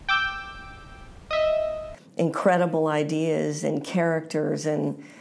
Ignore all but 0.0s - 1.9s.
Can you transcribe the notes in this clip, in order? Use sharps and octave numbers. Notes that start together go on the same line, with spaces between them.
G5 D6 E6 G6
D#5 E5